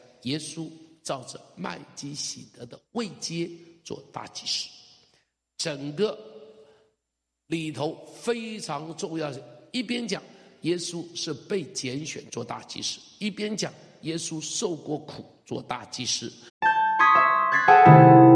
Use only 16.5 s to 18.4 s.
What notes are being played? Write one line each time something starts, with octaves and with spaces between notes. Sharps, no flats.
A5 G6
C6 C#6 D#6 G#6 B6
E5
F#6 G#6 A6 B6 C7
G#4 A4 F#5 G5 A5
C3 D#3 A3 E4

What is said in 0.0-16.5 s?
耶稣照着麦基洗德的位阶做大祭司。整个里头非常重要，一边讲耶稣是被拣选做大祭司，一边讲。耶稣受过苦，做大祭司。